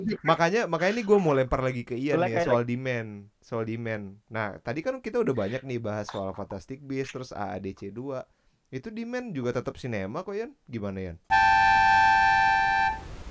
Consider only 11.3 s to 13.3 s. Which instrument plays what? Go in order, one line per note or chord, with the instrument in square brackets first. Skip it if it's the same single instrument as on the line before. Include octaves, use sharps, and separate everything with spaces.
[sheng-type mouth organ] G5 A5